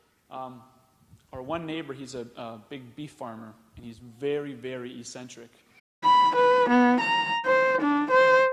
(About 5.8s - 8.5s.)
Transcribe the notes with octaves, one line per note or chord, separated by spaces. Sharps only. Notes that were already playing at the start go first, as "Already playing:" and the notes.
B5
B4
B3
A#5
C5
D4
C5